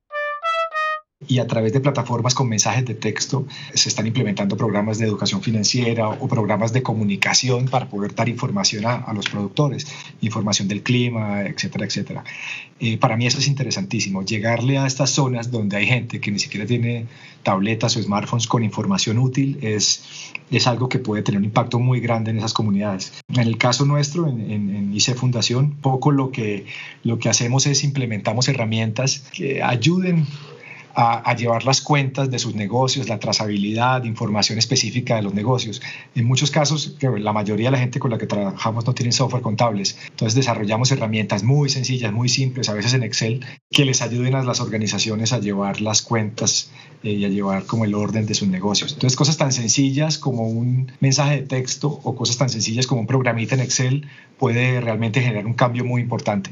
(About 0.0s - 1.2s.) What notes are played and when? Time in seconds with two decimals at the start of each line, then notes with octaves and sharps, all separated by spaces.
0.13 D5
0.43 E5
0.72 D#5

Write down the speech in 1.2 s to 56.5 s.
Y a través de plataformas con mensajes de texto se están implementando programas de educación financiera o programas de comunicación para poder dar información a, los productores, información del clima, etcétera, etcétera. Eh, para mí eso es interesantísimo, llegar a estas zonas donde hay gente que ni siquiera tiene tabletas o smartphones con información útil es, es algo que puede tener un impacto muy grande en esas comunidades. En el caso nuestro, en, en, ICE Fundación, poco lo que, lo que hacemos es implementamos herramientas que ayuden a, llevar las cuentas de sus negocios, la trazabilidad, información específica de los negocios. En muchos casos, la mayoría de la gente con la que trabajamos no tiene software contables, entonces desarrollamos herramientas muy sencillas, muy simples, a veces en Excel, que les ayuden a las organizaciones a llevar las cuentas eh, y a llevar como el orden de sus negocios. Entonces cosas tan sencillas como un mensaje de texto o cosas tan sencillas como un programita en Excel puede realmente generar un cambio muy importante.